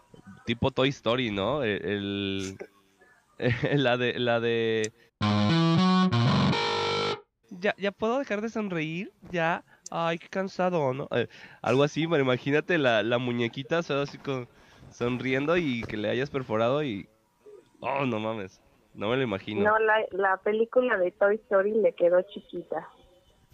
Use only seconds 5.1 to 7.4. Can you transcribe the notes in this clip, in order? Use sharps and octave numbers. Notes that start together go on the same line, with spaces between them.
G#2
E3
F#3
A#2
C#2 F#2
G#4 A#4